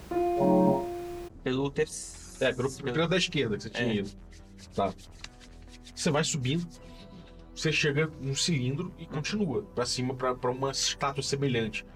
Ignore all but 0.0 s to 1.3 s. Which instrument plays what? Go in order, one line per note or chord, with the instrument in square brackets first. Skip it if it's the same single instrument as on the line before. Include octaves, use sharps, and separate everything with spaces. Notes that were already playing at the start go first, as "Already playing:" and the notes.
[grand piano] F4
[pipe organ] C#3 F#3 A3 C4 D#4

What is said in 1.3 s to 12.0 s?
Pelo terceiro. É, pelo, pelo da esquerda que você tinha É. ido. Tá. Você vai subindo, você chega num cilindro e continua pra cima pra pra uma estátua semelhante.